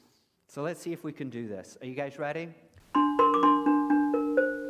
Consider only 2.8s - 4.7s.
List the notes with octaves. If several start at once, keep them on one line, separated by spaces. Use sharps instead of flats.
D4 C6
A#4 C6
D6
D4 C6
D4
D4
A#4
C5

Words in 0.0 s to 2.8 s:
So let's see if we can do this. Are you guys ready?